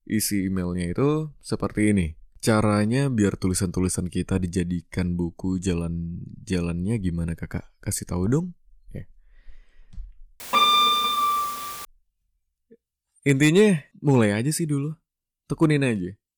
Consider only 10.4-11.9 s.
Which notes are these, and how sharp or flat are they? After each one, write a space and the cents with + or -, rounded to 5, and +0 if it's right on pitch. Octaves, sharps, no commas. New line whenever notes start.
D6 +25
D6 -5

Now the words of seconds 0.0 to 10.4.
Isi emailnya itu seperti ini. Caranya biar tulisan-tulisan kita dijadikan buku jalan jalannya gimana kakak? Kasih tahu dong. Ya.